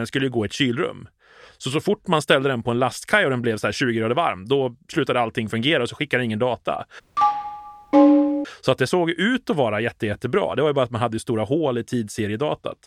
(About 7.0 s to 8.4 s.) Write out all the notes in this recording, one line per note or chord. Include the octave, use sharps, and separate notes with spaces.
G#5 D6
D4 C#5 G#5